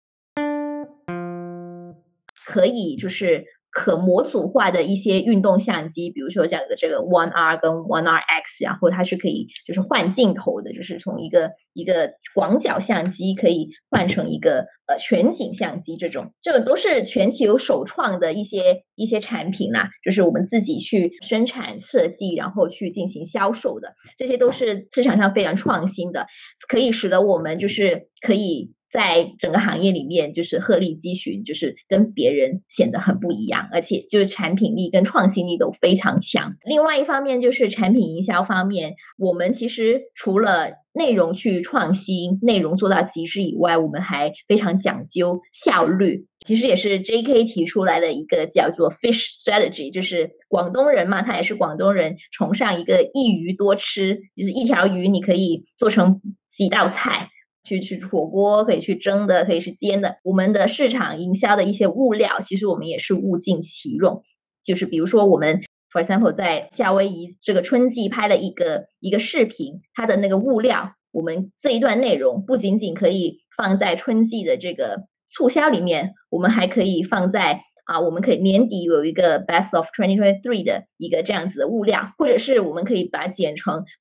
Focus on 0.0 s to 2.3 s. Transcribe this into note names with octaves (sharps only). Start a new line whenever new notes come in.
D4
F3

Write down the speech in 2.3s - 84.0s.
可以就是。可模组化的一些运动相机，比如说这样的这个 One R 跟 One R X，然后它是可以就是换镜头的，就是从一个一个广角相机可以换成一个呃全景相机，这种这个都是全球首创的一些一些产品啦，就是我们自己去生产设计，然后去进行销售的，这些都是市场上非常创新的，可以使得我们就是可以。在整个行业里面，就是鹤立鸡群，就是跟别人显得很不一样，而且就是产品力跟创新力都非常强。另外一方面，就是产品营销方面，我们其实除了内容去创新、内容做到极致以外，我们还非常讲究效率。其实也是 J.K. 提出来的一个叫做 Fish Strategy，就是广东人嘛，他也是广东人，崇尚一个一鱼多吃，就是一条鱼你可以做成几道菜。去去火锅可以去蒸的，可以去煎的。我们的市场营销的一些物料，其实我们也是物尽其用。就是比如说，我们 for example 在夏威夷这个春季拍了一个一个视频，它的那个物料，我们这一段内容不仅仅可以放在春季的这个促销里面，我们还可以放在啊，我们可以年底有一个 best of twenty twenty three 的一个这样子的物料，或者是我们可以把它剪成